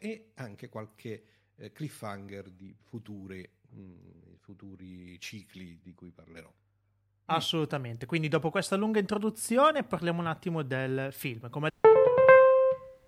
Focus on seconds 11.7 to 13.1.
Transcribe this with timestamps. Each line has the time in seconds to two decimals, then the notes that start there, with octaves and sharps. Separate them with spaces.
11.85 A4
11.96 C5
12.07 B4
12.18 C5
12.29 C5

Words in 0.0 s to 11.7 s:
e anche qualche eh, cliffhanger di future, mh, mm, futuri cicli di cui parlerò Assolutamente, quindi dopo questa lunga introduzione parliamo un attimo del film. Come